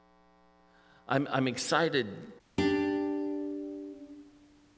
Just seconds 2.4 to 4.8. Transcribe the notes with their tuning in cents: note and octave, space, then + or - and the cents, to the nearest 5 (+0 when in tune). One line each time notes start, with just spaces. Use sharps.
D4 +0 G4 +5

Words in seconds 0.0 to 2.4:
I'm, I'm excited